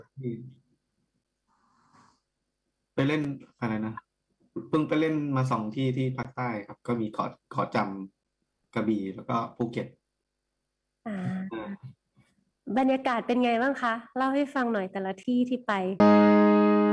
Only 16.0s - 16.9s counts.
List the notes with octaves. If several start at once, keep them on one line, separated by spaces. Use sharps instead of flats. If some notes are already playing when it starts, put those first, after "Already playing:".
Already playing: G#3 D#4 G#4